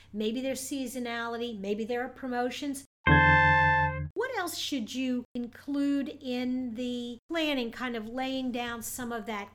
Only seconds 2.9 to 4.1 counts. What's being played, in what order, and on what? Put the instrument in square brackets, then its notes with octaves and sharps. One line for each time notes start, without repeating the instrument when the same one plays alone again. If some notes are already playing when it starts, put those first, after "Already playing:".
[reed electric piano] E2 D3 G#6 [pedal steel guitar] C5 [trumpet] A5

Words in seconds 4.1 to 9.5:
What else should you include in the planning, kind of laying down some of that